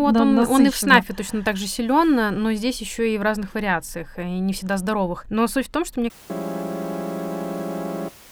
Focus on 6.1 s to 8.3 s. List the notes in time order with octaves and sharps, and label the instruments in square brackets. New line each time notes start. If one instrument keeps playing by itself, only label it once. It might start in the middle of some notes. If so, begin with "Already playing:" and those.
[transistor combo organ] F3 G3 G#3 C#4 E4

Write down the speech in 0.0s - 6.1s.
вот он, он и в снафе точно так же силен, но здесь еще и в разных вариациях, и не всегда здоровых. Но суть в том, что мне